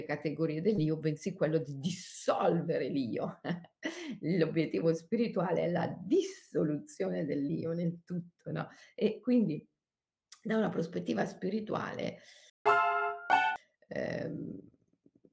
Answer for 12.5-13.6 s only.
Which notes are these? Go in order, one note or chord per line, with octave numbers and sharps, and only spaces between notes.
G#4 F5 A5 C6 E6 F6
F#5 G5 A5